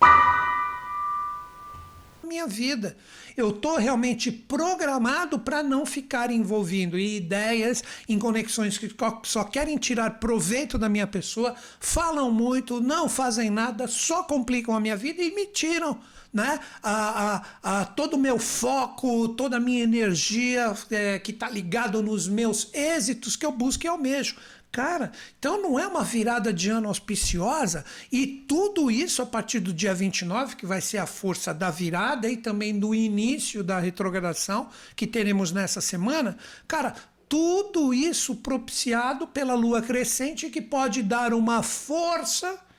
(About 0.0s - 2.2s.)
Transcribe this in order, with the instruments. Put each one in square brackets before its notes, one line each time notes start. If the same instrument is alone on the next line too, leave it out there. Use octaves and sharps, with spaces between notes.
[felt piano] B5 D6 F#6 A#6 B6